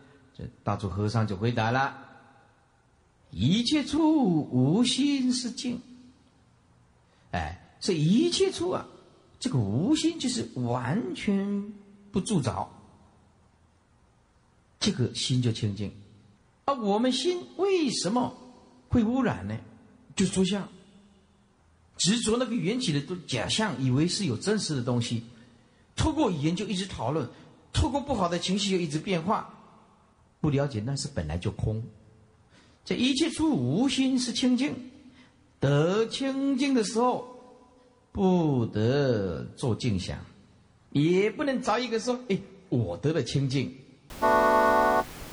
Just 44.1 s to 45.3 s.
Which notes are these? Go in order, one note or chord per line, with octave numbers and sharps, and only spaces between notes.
A3 B3 D4 F#4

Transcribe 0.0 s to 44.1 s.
这大珠和尚就回答了：一切处无心是静。哎，这一切处啊，这个无心就是完全不住着，这个心就清净。而我们心为什么会污染呢？就出现。执着那个缘起的假象，以为是有真实的东西，透过语言就一直讨论，透过不好的情绪就一直变化，不了解那是本来就空。这一切处无心是清净，得清净的时候，不得做净想，也不能找一个说：“哎，我得了清净。”